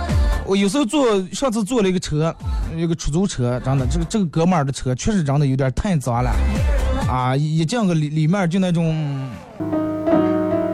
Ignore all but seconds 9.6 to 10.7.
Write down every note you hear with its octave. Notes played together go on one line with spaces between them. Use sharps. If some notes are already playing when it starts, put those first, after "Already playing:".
Already playing: G#2 D#3 F#3 E4
D#4
E4
G#2 F#3 D#4
E4